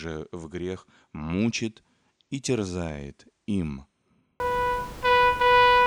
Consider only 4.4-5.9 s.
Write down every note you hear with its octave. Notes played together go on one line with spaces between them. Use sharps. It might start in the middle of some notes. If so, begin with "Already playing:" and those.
Already playing: B4
B4
B4